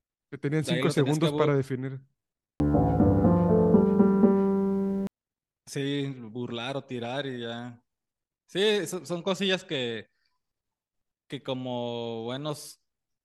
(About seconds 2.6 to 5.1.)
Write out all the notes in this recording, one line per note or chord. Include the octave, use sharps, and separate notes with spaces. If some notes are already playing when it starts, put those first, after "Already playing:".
Already playing: D2
A1
G2
F3
A3
G3
G3
G3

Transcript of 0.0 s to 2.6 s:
Que tenían de ahí cinco lo tenías que, segundos para bu- definir.